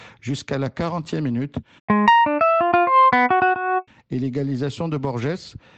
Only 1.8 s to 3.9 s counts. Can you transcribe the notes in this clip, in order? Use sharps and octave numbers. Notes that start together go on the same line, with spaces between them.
G#3
A#5
D4
E5
F4
F4
C5
B3
F#4
F#4
F#4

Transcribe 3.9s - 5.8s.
et l'égalisation de Borges.